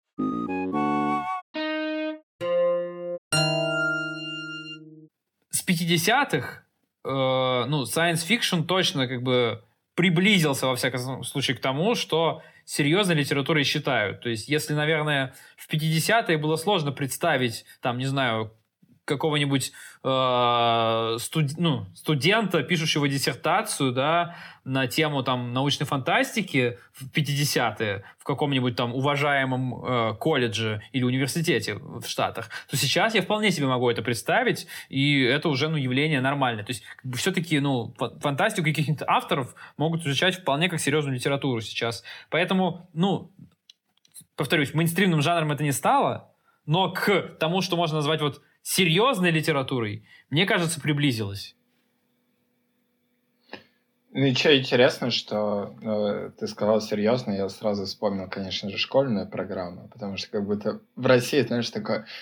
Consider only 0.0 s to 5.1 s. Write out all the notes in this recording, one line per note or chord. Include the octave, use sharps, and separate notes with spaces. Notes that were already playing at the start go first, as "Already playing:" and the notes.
G#1 D#6
A#1
F#2 G#5
D2 F#5 A5 C#6
D#4
F3
D#3 E4 F6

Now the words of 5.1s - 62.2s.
с 50-х, э, ну, science fiction точно как бы приблизился, во всяком случае, к тому, что серьезной литературой считают. То есть, если, наверное, в 50-е было сложно представить, там, не знаю, какого-нибудь э, студ, ну, студента, пишущего диссертацию, да, на тему там научной фантастики в 50-е в каком-нибудь там уважаемом э, колледже или университете в Штатах, то сейчас я вполне себе могу это представить, и это уже, ну, явление нормальное. То есть, как бы все-таки, ну, фантастику каких-нибудь авторов могут изучать вполне как серьезную литературу сейчас. Поэтому, ну, повторюсь, мейнстримным жанром это не стало, но к тому, что можно назвать вот серьезной литературой, мне кажется, приблизилась. Ну и что интересно, что э, ты сказал серьезно, я сразу вспомнил, конечно же, школьную программу, потому что как будто в России, знаешь, такое,